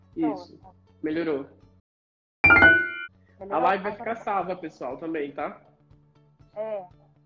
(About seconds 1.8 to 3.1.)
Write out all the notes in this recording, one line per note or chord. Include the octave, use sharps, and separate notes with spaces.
D7
F6
C7
F#6